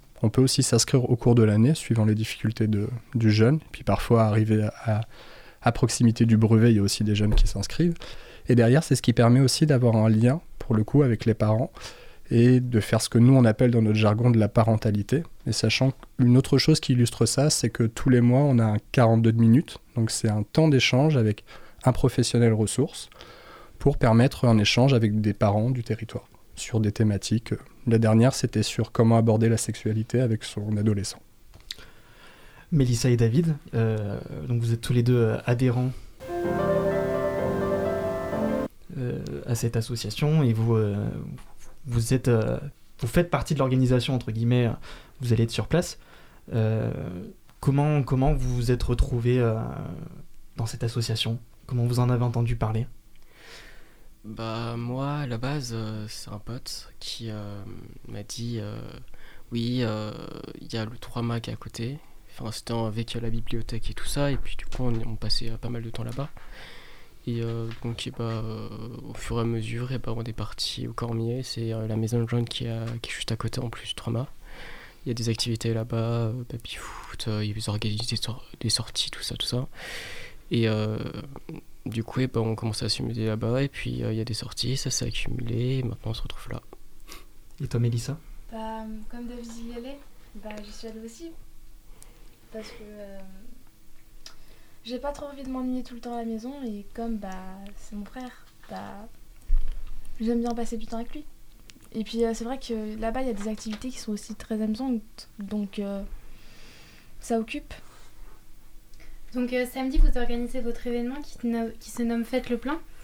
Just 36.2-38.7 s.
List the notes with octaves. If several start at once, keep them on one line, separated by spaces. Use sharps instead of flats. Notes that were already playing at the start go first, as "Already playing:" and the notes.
Already playing: C5
F4
E1 E2 C3 G3 C4 C5
D5
D5
E5
D5
G1 F2 C3 G3 B3 C5
D5
E5
D2 D3 A3 C4 D5
C5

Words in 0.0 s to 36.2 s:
On peut aussi s'inscrire au cours de l'année, suivant les difficultés de, du jeune, puis parfois arriver à, À proximité du brevet, il y a aussi des jeunes qui s'inscrivent. Et derrière, c'est ce qui permet aussi d'avoir un lien, pour le coup, avec les parents et de faire ce que nous on appelle dans notre jargon de la parentalité. Et sachant qu'une autre chose qui illustre ça, c'est que tous les mois on a un 42 minutes, donc c'est un temps d'échange avec un professionnel ressource pour permettre un échange avec des parents du territoire sur des thématiques. La dernière c'était sur comment aborder la sexualité avec son adolescent. Mélissa et David, euh, donc vous êtes tous les deux euh, adhérents